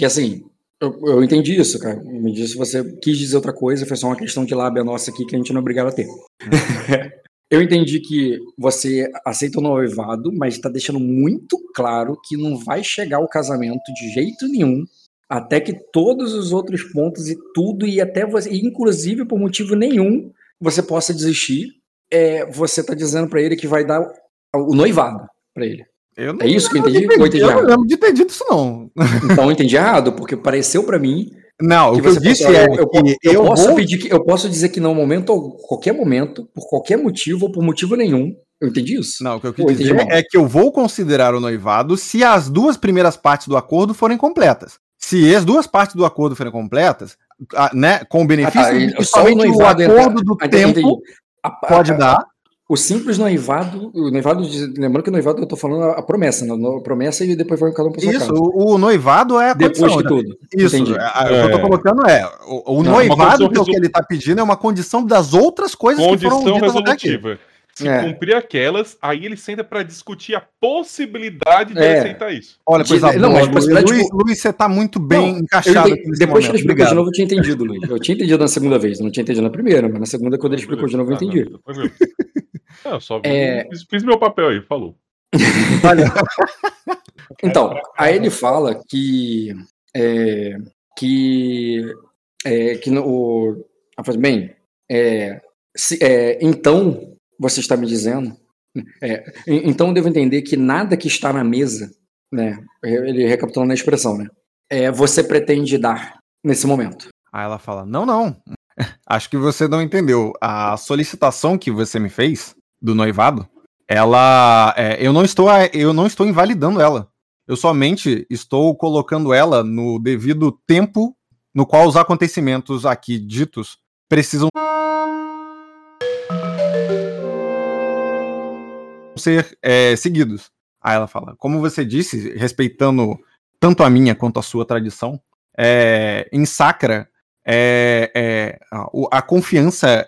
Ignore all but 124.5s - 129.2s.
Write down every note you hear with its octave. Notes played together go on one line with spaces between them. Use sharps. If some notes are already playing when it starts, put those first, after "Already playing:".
D#4
B4
F3
F3
D5
A#4
G4
E2 A#3 G4 C5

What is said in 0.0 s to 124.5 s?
assim, eu, eu entendi isso, cara. Me disse se você quis dizer outra coisa, foi só uma questão de lábia nossa aqui que a gente não é obrigado a ter. eu entendi que você aceita o noivado, mas está deixando muito claro que não vai chegar ao casamento de jeito nenhum, até que todos os outros pontos e tudo, e até você, inclusive por motivo nenhum, você possa desistir. É, você tá dizendo para ele que vai dar o noivado para ele. Eu não É isso que eu entendi? eu de- entendi eu não lembro de ter dito isso, não. Então eu entendi errado, porque pareceu para mim Não, que o que eu disse é eu, que eu eu posso vou... pedir que eu posso dizer que não momento ou qualquer momento, por qualquer motivo ou por motivo nenhum. Eu entendi isso. Não, o que eu quis dizer é que eu vou considerar o noivado se as duas primeiras partes do acordo forem completas. Se as duas partes do acordo forem completas, né, com o benefício Ah, tá, somente o acordo entra- do Ah, tempo entendi. A- a- pode a- dar. O simples noivado, o noivado, de- lembrando que o noivado eu tô falando a, promessa, né? a promessa e depois vai cada um pra sua Isso, casa. o, o noivado é a Depois condição. que né? tudo. Isso, Entendi. a- a- o que eu tô É. colocando é, o, o Não, uma noivado condição que, é o que ele tá pedindo é uma condição das outras coisas que foram Condição ditas até aqui. resolutiva. Se É. cumprir aquelas, aí ele senta pra discutir a possibilidade de É. aceitar isso. Olha, De- coisa não, mas Luiz, tipo- Luiz, você tá muito bem Não, encaixado entendi- depois que ele explicou de novo, eu tinha entendido, Luiz. Eu tinha entendido na segunda vez, eu não tinha entendido na primeira, mas na segunda, quando ele explicou de novo, eu não, entendi. tranquilo. Não, eu só É. fiz, fiz meu papel aí, falou. Então, aí ele fala que. É, que. É, que no, o. faz Bem, é, se- é, então você está me dizendo. é, en- então eu devo entender que nada que está na mesa, né? Ele recapitulando a expressão, né? É, você pretende dar nesse momento. Aí ela fala: Não, não. Acho que você não entendeu. A solicitação que você me fez do noivado, ela. é, eu, não estou, eu não estou invalidando ela. Eu somente estou colocando ela no devido tempo no qual os acontecimentos aqui ditos precisam